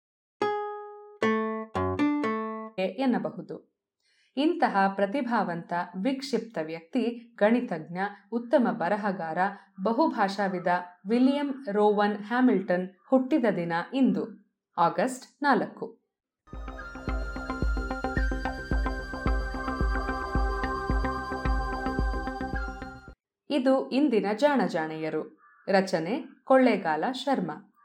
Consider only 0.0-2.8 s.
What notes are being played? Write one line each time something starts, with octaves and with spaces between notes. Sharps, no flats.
G#4
A3
F#2
D4
A3